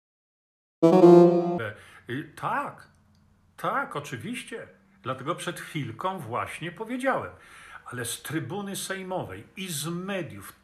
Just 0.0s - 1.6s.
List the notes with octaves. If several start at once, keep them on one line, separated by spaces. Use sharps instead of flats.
E3
F#3
F3